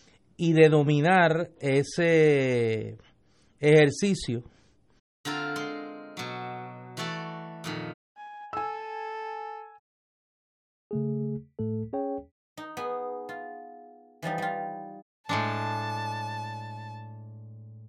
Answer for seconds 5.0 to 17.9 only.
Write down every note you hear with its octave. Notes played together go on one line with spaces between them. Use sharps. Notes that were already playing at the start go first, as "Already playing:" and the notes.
D3 C4 F4 A#4
G#3 C6
B2 F#3
E3 A3 F#4 A4 D5
F2 A#2 D#3
G#5
A4 G#5 E6
C#3 A3 G#4
A2 A3 A4
C#4 G#4 C#5 G5
D#4
B3 G#4
F4
E3 F3 G3 D#4
G3 F4
A2 G#3 D4 A5